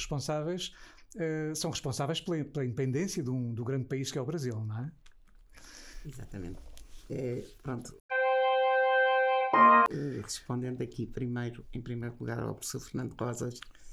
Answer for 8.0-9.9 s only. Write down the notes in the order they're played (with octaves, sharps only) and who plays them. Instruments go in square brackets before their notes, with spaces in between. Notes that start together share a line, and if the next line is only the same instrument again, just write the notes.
[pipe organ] C5 G5
[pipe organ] A#3 D#5 [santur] C6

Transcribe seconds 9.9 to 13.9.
eh, respondendo aqui primeiro, em primeiro lugar ao professor Fernando Rosas,